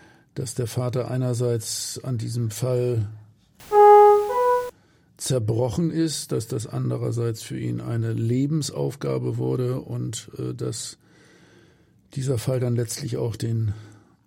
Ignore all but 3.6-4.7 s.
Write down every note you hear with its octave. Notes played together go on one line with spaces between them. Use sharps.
G#4
B4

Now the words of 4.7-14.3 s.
zerbrochen ist, dass das andererseits für ihn eine Lebensaufgabe wurde und äh, dass dieser Fall dann letztlich auch den